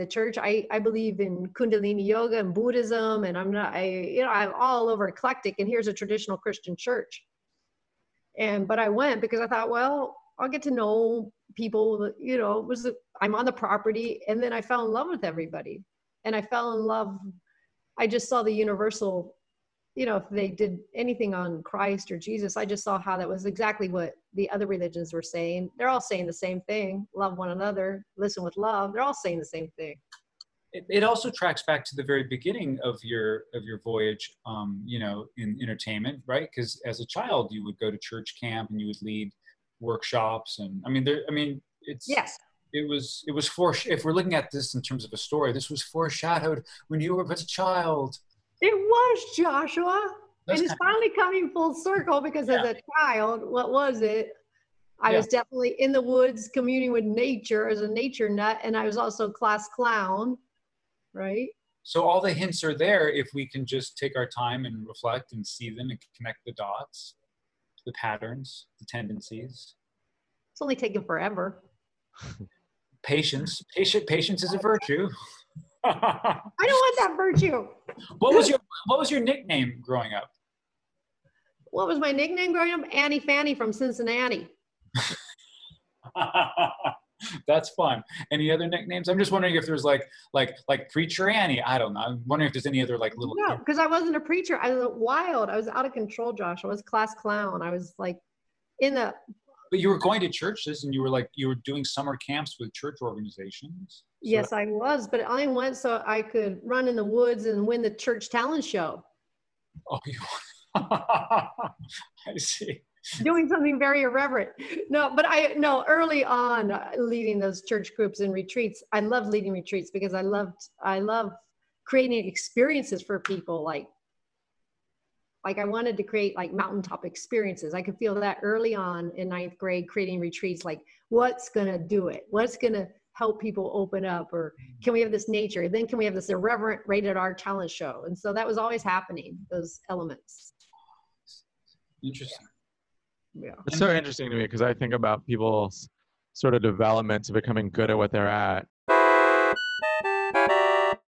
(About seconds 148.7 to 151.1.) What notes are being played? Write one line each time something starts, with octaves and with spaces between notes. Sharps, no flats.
E4 F#4 G#4 B4 C5 E5
F#6
D#5 A5
G4 A5
E4 G4 C#5 F5 G5 G#5
F#4 G4 D5 E5 A#5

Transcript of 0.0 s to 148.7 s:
the church. I, I believe in Kundalini yoga and Buddhism, and I'm not, I, you know, I'm all over eclectic. And here's a traditional Christian church. And, but I went because I thought, well, I'll get to know people. You know, was I'm on the property, and then I fell in love with everybody, and I fell in love. I just saw the universal. You know, if they did anything on Christ or Jesus, I just saw how that was exactly what the other religions were saying. They're all saying the same thing: love one another, listen with love. They're all saying the same thing. It, it also tracks back to the very beginning of your of your voyage um, you know in entertainment right? Because as a child you would go to church camp and you would lead workshops and i mean there i mean it's yes. it was it was for if we're looking at this in terms of a story this was foreshadowed when you were but a child it was joshua. That's and it's finally coming full circle because as a child what was it? I Yeah. was definitely in the woods communing with nature as a nature nut and i was also class clown right? So all the hints are there if we can just take our time and reflect and see them and connect the dots the patterns the tendencies. It's only taken forever. Patience. Patient patience is a virtue i don't want that virtue what was your what was your nickname growing up what was my nickname growing up annie fanny from cincinnati That's fun. Any other nicknames? I'm just wondering if there's like like like preacher Annie. I don't know. I'm wondering if there's any other like little. no because i wasn't a preacher i was wild i was out of control josh i was class clown i was like in the But you were going to churches and you were like you were doing summer camps with church organizations. So Yes, I was, but I went so I could run in the woods and win the church talent show. Oh, you. I see. Doing something very irreverent. No, but I no early on uh, leading those church groups and retreats. I loved leading retreats because I loved I love creating experiences for people. Like like I wanted to create like mountaintop experiences. I could feel that early on in ninth grade, creating retreats. Like what's gonna do it? What's gonna help people open up or mm-hmm. can we have this nature then can we have this irreverent rated r talent show and so that was always happening those elements Interesting. yeah It's so interesting to me because I think about people's sort of development to becoming good at what they're at.